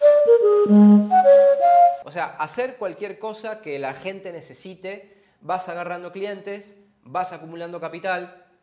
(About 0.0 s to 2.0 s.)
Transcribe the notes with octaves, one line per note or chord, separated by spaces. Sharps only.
D5
A#4
G#4
G#3
F#5
C#5
F5